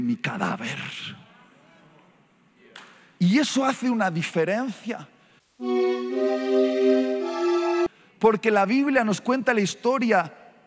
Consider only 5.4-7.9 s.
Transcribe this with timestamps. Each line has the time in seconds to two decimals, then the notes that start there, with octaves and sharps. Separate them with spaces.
5.58 B3 F#4 C#6
6.08 C4 G4 D#5
7.18 F4 E5 G#5 A5 D6 E6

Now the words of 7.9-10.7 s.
porque la Biblia nos cuenta la historia